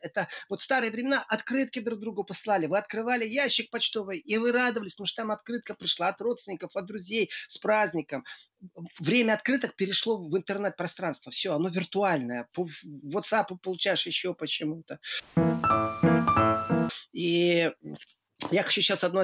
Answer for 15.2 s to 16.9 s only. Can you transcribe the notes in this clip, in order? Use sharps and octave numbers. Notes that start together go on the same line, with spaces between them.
E3 A#3
E6
A2 D6
E3 A#3
D6
A2 E6
E3 A#3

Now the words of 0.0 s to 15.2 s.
это вот старые времена открытки друг другу послали. Вы открывали ящик почтовый, и вы радовались, потому что там открытка пришла от родственников, от друзей с праздником. Время открыток перешло в интернет-пространство. Все, оно виртуальное. По WhatsApp получаешь еще почему-то.